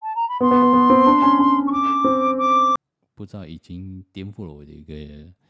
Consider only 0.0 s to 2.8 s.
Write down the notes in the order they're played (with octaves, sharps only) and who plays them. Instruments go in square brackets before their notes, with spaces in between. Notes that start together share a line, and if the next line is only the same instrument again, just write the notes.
[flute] A5
A#5
B5
[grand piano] B3 [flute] C6
[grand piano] B3
B3
B3
C4
D4
C#4
C#4
[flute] C#6
D6
[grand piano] C4
[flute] D6